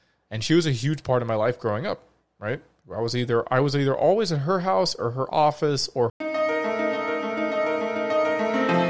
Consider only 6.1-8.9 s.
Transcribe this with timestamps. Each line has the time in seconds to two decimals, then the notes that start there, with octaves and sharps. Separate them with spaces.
6.20 D#4
6.34 D#5
6.49 A#4
6.64 A3
6.79 D#4
6.93 D#5
7.08 A#4
7.23 A3
7.37 D#4
7.52 D#5
7.66 A#4
7.81 A3
7.96 D#4
8.10 D#5
8.25 A#4
8.39 A3
8.54 C4
8.69 F3